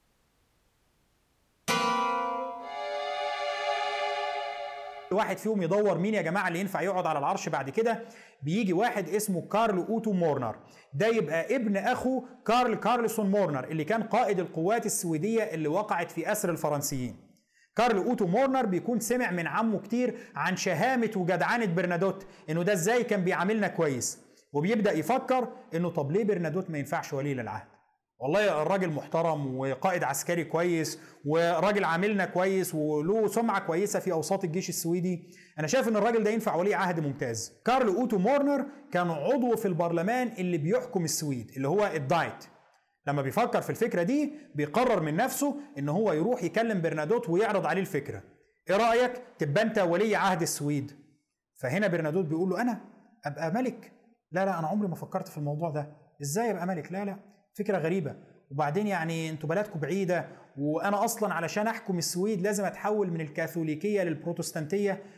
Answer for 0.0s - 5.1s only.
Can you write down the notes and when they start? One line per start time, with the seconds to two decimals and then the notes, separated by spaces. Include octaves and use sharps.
1.68 A#3 C4 B4 B5 C6
2.64 G#4 D5 F5 F#5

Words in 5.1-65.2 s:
واحد فيهم يدور مين يا جماعة اللي ينفع يقعد على العرش بعد كده بيجي واحد اسمه كارل أوتو مورنر. ده يبقى ابن أخو كارل كارلسون مورنر اللي كان قائد القوات السويدية اللي وقعت في أسر الفرنسيين. كارل أوتو مورنر بيكون سمع من عمه كتير عن شهامة وجدعنة برنادوت إنه ده إزاي كان بيعاملنا كويس؟ وبيبدأ يفكر إنه طب ليه برنادوت ما ينفعش ولي للعهد؟ والله الراجل محترم وقائد عسكري كويس وراجل عاملنا كويس وله سمعة كويسة في أوساط الجيش السويدي. أنا شايف إن الراجل ده ينفع ولي عهد ممتاز. كارل أوتو مورنر كان عضو في البرلمان اللي بيحكم السويد اللي هو الدايت. لما بيفكر في الفكرة دي بيقرر من نفسه إن هو يروح يكلم برنادوت ويعرض عليه الفكرة. إيه رأيك؟ تبقى أنت ولي عهد السويد. فهنا برنادوت بيقول له أنا أبقى ملك. لا لا أنا عمري ما فكرت في الموضوع ده. إزاي أبقى ملك؟ لا لا. فكرة غريبة. وبعدين يعني أنتوا بلدكم بعيدة وأنا أصلا علشان أحكم السويد لازم أتحول من الكاثوليكية للبروتستانتية.